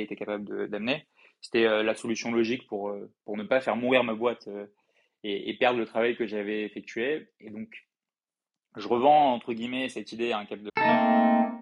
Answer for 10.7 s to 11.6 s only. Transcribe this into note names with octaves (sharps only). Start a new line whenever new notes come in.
A3 A#3 C4 D#4 A4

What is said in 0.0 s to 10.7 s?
était capable d'amener. C'était la solution logique pour, pour ne pas faire mourir ma boîte et, perdre le travail que j'avais effectué. Et donc je revends entre guillemets cette idée à un cabinet